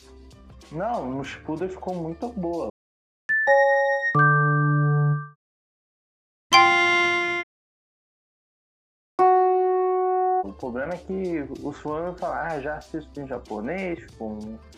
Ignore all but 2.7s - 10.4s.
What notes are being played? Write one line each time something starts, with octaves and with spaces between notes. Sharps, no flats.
A6
C#5 G#5 A#6
D3 D6 G6
F4 G5 C6
F#4